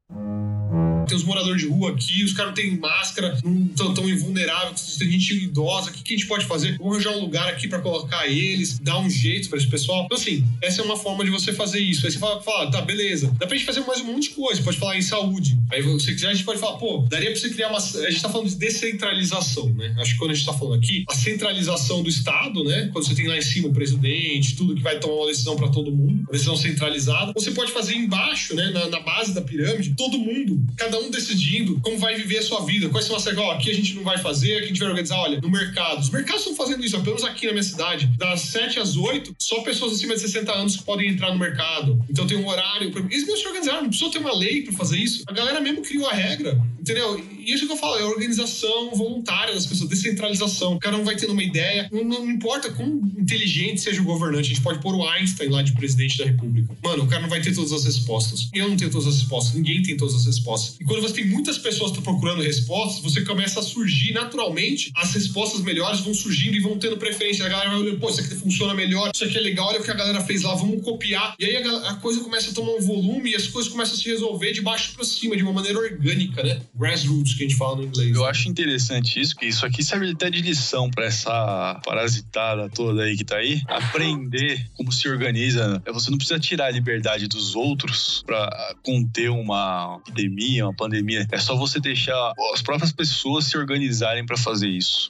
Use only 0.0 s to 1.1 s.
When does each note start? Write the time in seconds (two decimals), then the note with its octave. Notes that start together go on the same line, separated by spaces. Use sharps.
0.12 G#2
0.71 E2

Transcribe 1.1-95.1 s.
Tem os moradores de rua aqui, os caras têm máscara, não estão tão invulneráveis, tem gente idosa, o que, que a gente pode fazer? Vamos arranjar um lugar aqui para colocar eles, dar um jeito para esse pessoal. Então, assim, essa é uma forma de você fazer isso. Aí você fala, fala tá, beleza. Dá pra gente fazer mais um monte de coisa. Pode falar em saúde. Aí você quiser, a gente pode falar, pô, daria pra você criar uma. A gente tá falando de descentralização, né? Acho que quando a gente tá falando aqui, a centralização do Estado, né? Quando você tem lá em cima o presidente, tudo que vai tomar uma decisão para todo mundo, decisão centralizada. Você pode fazer embaixo, né? Na, na, base da pirâmide, todo mundo, cada um decidindo como vai viver a sua vida. Quais são as regras? Ó, aqui a gente não vai fazer, aqui a gente vai organizar, olha, no mercado. Os mercados estão fazendo isso, pelo menos aqui na minha cidade. Das 7 às 8, só pessoas acima de 60 anos que podem entrar no mercado. Então tem um horário. Eles mesmos se organizaram, não precisa ter uma lei fazer isso. A galera mesmo criou a regra, entendeu? E isso que eu falo, é organização voluntária das pessoas, descentralização. Cada um vai tendo uma ideia. Não, não importa quão inteligente seja o governante, a gente pode pôr o Einstein lá de presidente da República. Mano, o cara não vai ter todas as respostas. Eu não tenho todas as respostas, ninguém tem todas as respostas. E quando você tem muitas pessoas procurando respostas, você começa a surgir naturalmente, as respostas melhores vão surgindo e vão tendo preferência. A galera vai olhando, pô, isso aqui funciona melhor, isso aqui é legal, olha o que a galera fez lá, vamos copiar. E aí a, a coisa começa a tomar um volume e as coisas começam a se resolver de baixo para cima, de uma maneira orgânica, né? Grassroots, que a gente fala no inglês. Eu acho interessante isso, que isso aqui serve até de lição para essa parasitada toda aí que tá aí. Aprender como se organiza. Você não precisa tirar a liberdade dos outros para conter uma epidemia, uma pandemia. É só você deixar as próprias pessoas se organizarem para fazer isso.